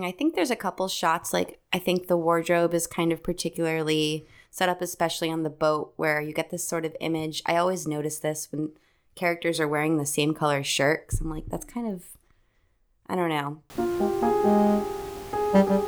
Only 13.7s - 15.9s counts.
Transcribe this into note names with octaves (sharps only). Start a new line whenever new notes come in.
A#3 F4
G#3 G4
A#3 G#4
G#3 G4
G#4
G3 G4
G3 G#4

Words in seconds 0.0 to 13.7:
I think there's a couple shots like I think the wardrobe is kind of particularly set up, especially on the boat, where you get this sort of image. I always notice this when characters are wearing the same color shirt. Cause I'm like, that's kind of, I don't know.